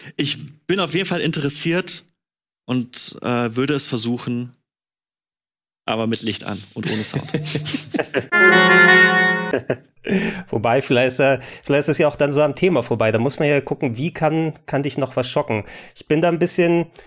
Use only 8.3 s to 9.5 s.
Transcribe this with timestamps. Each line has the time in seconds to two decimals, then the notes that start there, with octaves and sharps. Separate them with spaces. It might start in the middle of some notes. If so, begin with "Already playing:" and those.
8.33 G#3 F4
8.40 F#3
8.47 F3
8.51 F#3 F#4
8.69 F4
8.88 F#4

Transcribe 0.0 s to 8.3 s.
Ich bin auf jeden Fall interessiert und äh, würde es versuchen, aber mit Licht an und ohne Sound.